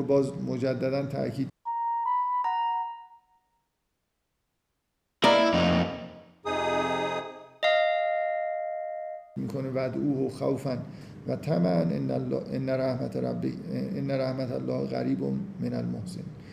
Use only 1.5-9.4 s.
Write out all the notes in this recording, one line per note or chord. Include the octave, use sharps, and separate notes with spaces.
A#5
B5
F#5 A#5
A#3 E4 D5 D#5
F2 D#4
F2 C3 D#4 G#4 D#6
D#5 F5